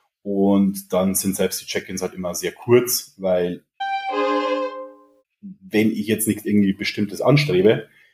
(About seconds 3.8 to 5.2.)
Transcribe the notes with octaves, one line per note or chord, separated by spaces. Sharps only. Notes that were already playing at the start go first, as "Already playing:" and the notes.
Already playing: G5
D4 G#4 C5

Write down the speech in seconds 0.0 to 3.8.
Und dann sind selbst die Check-ins halt immer sehr kurz, weil